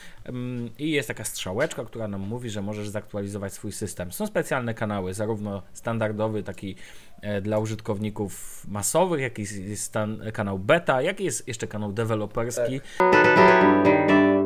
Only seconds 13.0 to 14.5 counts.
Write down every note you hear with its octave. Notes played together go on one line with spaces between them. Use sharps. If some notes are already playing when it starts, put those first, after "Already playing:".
Already playing: F#3 B3
D#3 A4 B4
A4 B4
F#3 B3 E4 G4 A4
B4 C#5
G2
D#3 G3
G2 D5 E5